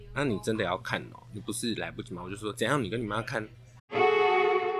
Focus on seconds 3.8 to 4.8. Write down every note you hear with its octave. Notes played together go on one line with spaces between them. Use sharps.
F#4 G#4 A4